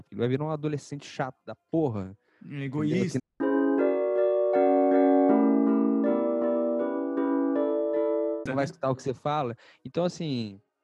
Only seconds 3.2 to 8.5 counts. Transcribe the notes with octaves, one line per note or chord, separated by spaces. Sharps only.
C#4 E4 G#4 C5
F#4 A#4 D5
F#4 A#4 D5
C#4 F#4 A#4 D5 F#5
C#4 F#4 A#4 D5 F#5
A3 C#4 E4 G4 A#4
A3 C#4 E4 G4 A#4
B3 E4 G4 A#4 D5
B3 E4 G4 A#4 D5
C#4 E4 G4 B4
C#4 E4 G4 B4
E4 A4 D5
E4 A4 D5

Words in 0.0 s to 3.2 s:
Porque ele vai virar um adolescente chato da porra. Que Egoísta.